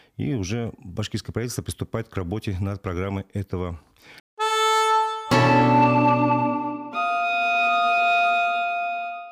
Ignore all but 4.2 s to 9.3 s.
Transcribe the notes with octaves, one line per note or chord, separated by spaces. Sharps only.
A4
B2 C#4 D4 E4 A4 A5
F5 D#6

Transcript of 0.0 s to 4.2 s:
и уже башкирское правительство приступает к работе над программой этого